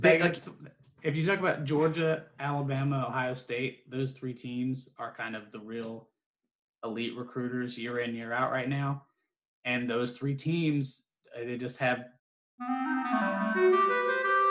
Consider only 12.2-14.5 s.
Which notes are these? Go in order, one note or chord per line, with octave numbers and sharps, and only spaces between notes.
B3
C4
D#4
C4
B3
A3
G3
A3
F#4
G4
B4
C5
G4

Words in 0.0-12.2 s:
they- Like, like- if you talk about Georgia, Alabama, Ohio State, those three teams are kind of the real elite recruiters year in year out right now, and those three teams uh, they just have